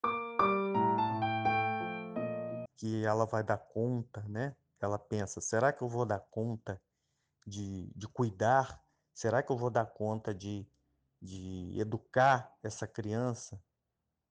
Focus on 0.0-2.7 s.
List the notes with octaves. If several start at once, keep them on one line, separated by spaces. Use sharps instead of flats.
A#3 D6
G3 D6
A2 A#5
A5
A2
G5
A3 G5
F3
A#2 D#5
A#2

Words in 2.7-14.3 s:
que ela vai dar conta, né? Ela pensa, será que eu vou dar conta de, de cuidar? Será que eu vou dar conta de, de educar essa criança?